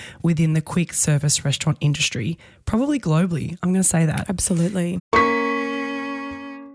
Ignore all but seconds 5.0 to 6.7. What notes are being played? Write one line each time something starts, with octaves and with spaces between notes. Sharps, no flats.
A#3 C#4 C#6 B6